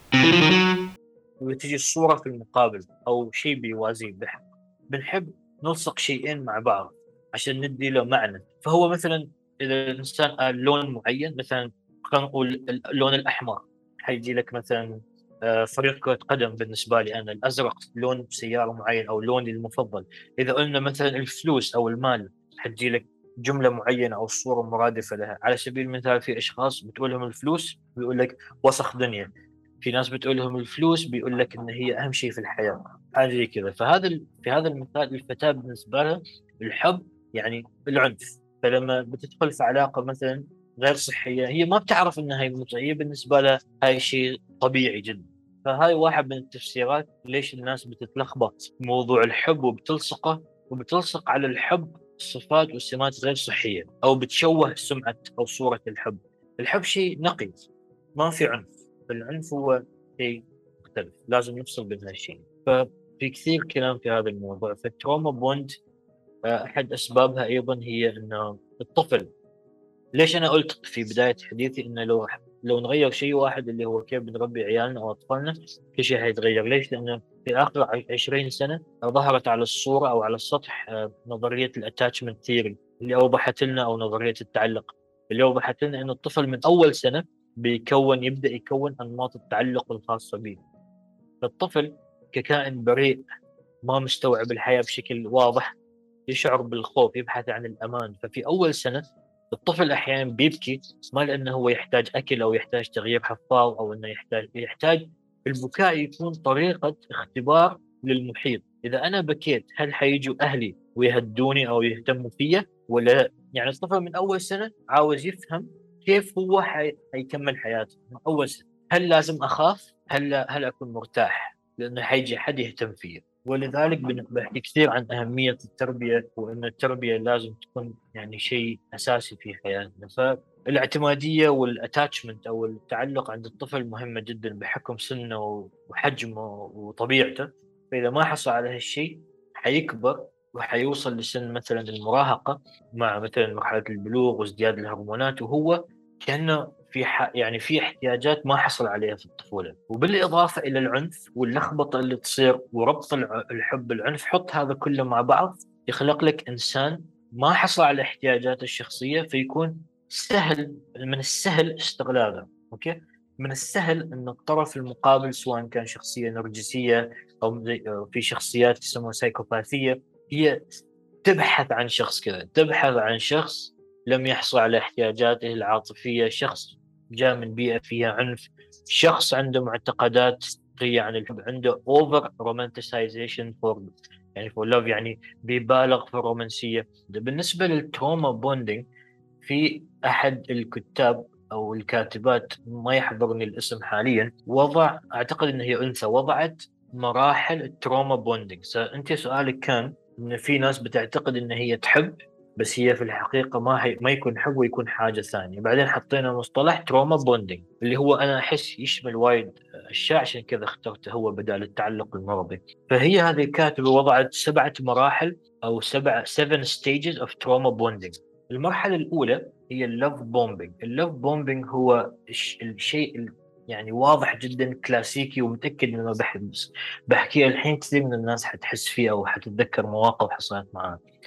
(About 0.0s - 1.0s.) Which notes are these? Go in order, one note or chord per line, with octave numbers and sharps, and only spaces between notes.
C3
E3
F3
D#3
F#3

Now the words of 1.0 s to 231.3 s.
وتجي الصورة في المقابل أو شيء بيوازيه بنحب نلصق شيئين مع بعض عشان ندي له معنى. فهو مثلا إذا الإنسان قال لون معين مثلا نقول اللون الأحمر. حيجي لك مثلا آه، فريق كرة قدم بالنسبة لي أنا الأزرق لون سيارة معين أو لوني المفضل. إذا قلنا مثلا الفلوس أو المال حتجي لك جملة معينة أو صورة مرادفة لها. على سبيل المثال في أشخاص بتقول لهم الفلوس بيقول لك وسخ دنيا. في ناس بتقول لهم الفلوس بيقول لك إن هي أهم شيء في الحياة. حاجة زي كذا. فهذا في هذا المثال الفتاة بالنسبة لها الحب يعني العنف. فلما بتدخل في علاقة مثلا غير صحية. هي ما بتعرف انها هي هي بالنسبة لها هاي شيء طبيعي جدا. فهاي واحد من التفسيرات ليش الناس بتتلخبط موضوع الحب وبتلصقه وبتلصق على الحب صفات وسمات غير صحية أو بتشوه سمعة أو صورة الحب. الحب شيء نقي ما في عنف. العنف هو شيء مختلف لازم نفصل بين هالشيء ففي كثير كلام في هذا الموضوع. فال trauma bond آه، أحد أسبابها أيضا هي إنه الطفل ليش أنا قلت في بداية حديثي إنه لو لو نغير شيء واحد اللي هو كيف بنربي عيالنا أو اطفالنا كل شيء حيتغير. ليش؟ لأنه في آخر 20 سنة ظهرت على الصورة أو على السطح آه، نظرية ال attachment theory اللي أوضحت لنا أو نظرية التعلق. اللي أوضحت لنا إنه الطفل من أول سنة بيكون يبدأ يكون أنماط التعلق الخاصة به الطفل ككائن بريء ما مستوعب الحياة بشكل واضح يشعر بالخوف يبحث عن الأمان. ففي أول سنة الطفل أحيانا بيبكي ما لأنه هو يحتاج أكل أو يحتاج تغيير حفاظ أو إنه يحتاج يحتاج البكاء يكون طريقة اختبار للمحيط. إذا أنا بكيت هل حيجوا أهلي ويهدوني أو يهتموا فيا ولا؟ يعني الطفل من أول سنة عاوز يفهم كيف هو حيكمل حياته من أول سنة. هل لازم أخاف؟ هل هل أكون مرتاح؟ لأنه حيجي حد يهتم فيه ولذلك بحكي كثير عن أهمية التربية وأن التربية لازم تكون يعني شيء أساسي في حياتنا. فالاعتمادية والاتاتشمنت أو التعلق عند الطفل مهمة جدا بحكم سنه وحجمه وطبيعته. فإذا ما حصل على هالشيء حيكبر وحيوصل لسن مثلا المراهقة مع مثلا مرحلة البلوغ وازدياد الهرمونات وهو كأنه في ح... يعني في احتياجات ما حصل عليها في الطفولة. وبالإضافة إلى العنف واللخبطة اللي تصير وربط الحب بالعنف حط هذا كله مع بعض يخلق لك إنسان ما حصل على احتياجاته الشخصية فيكون سهل من السهل استغلاله أوكي؟ من السهل إن الطرف المقابل سواء كان شخصية نرجسية أو في شخصيات يسموها سايكوباثية هي تبحث عن شخص كذا تبحث عن شخص لم يحصل على احتياجاته العاطفية. شخص جاء من بيئة فيها عنف. شخص عنده معتقدات عن الحب عنده over romanticization for يعني for love يعني بيبالغ في الرومانسية. بالنسبة لل trauma bonding في أحد الكتاب أو الكاتبات ما يحضرني الاسم حاليا وضع أعتقد ان هي أنثى وضعت مراحل ال trauma bonding أنت سؤالك كان إن في ناس بتعتقد إن هي تحب بس هي في الحقيقة ما هي ما يكون حب ويكون حاجة ثانية. بعدين حطينا مصطلح trauma bonding اللي هو أنا أحس يشمل وايد أشياء عشان كذا اخترته هو بدال التعلق المرضي. فهي هذه الكاتبة وضعت سبعة مراحل أو سبع 7 stages of trauma bonding المرحلة الأولى هي ال love bombing ال love bombing هو الشيء يعني واضح جدا كلاسيكي ومتأكد إنه بحكيه الحين كثير من الناس حتحس فيه أو حتتذكر مواقف حصلت معاه